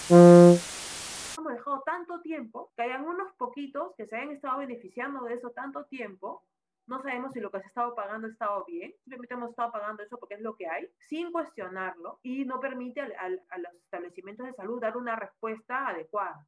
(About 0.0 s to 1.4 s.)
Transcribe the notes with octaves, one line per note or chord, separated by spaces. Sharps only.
F3